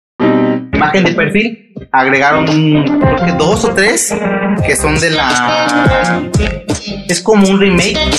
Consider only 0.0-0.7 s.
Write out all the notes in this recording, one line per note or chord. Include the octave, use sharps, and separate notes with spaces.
B2 G3 C4 D#4